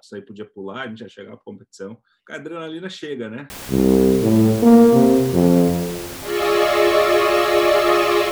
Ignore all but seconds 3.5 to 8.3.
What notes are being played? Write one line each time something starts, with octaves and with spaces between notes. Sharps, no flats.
C2
A2
A#3
C3
F2
F4 G#4 D5 D#5 C#6 E6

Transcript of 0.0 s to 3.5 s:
Isso aí podia pular, a gente ia chegar para competição. A adrenalina chega, né?